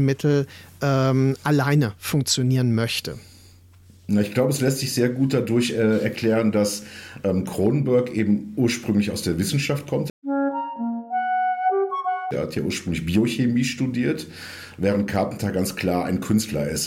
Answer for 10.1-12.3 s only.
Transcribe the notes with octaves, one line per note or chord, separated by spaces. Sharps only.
C#4
A#5
A#3
F#5
G4
C#6
F#5